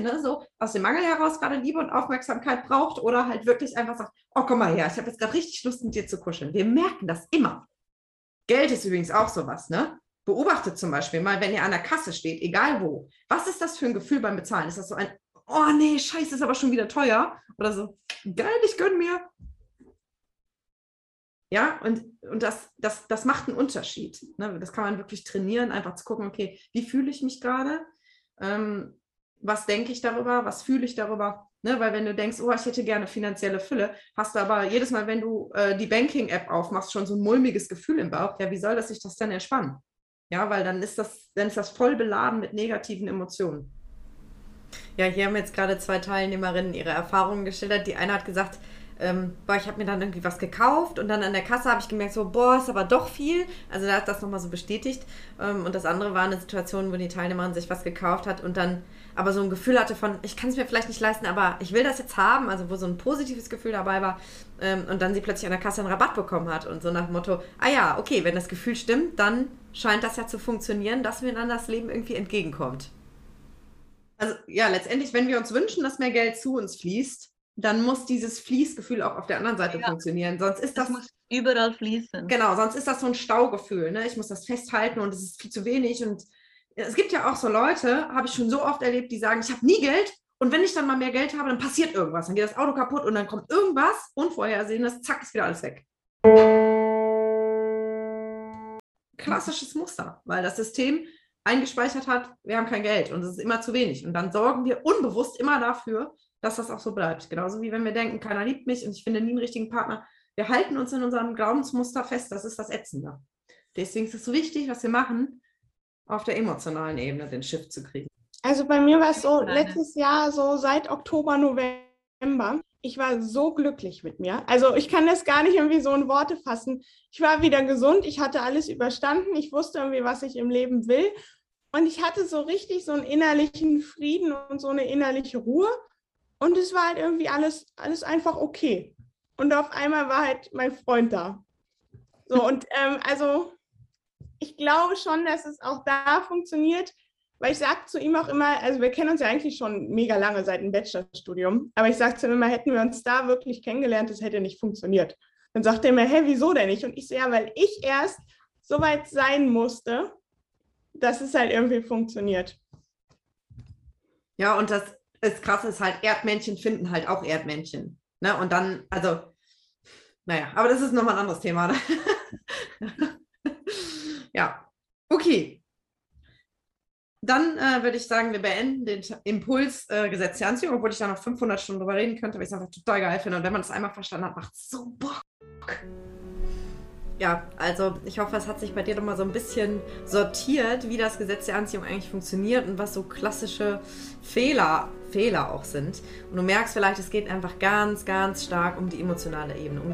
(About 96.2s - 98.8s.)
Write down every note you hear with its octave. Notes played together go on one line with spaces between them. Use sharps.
A3